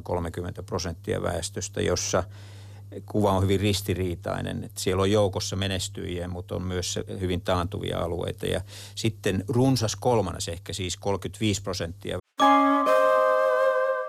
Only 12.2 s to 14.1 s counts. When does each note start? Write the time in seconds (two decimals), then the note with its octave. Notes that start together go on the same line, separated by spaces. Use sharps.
12.40 C#4 D#5 G#5 C6 D6
12.86 C5 D#5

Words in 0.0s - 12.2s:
30 prosenttia väestöstä, jossa– kuva on hyvin ristiriitainen. Että siellä on joukossa menestyjiä, mutta on myös hyvin taantuvia alueita. Ja sitten runsas kolmannes, ehkä siis 35 prosenttia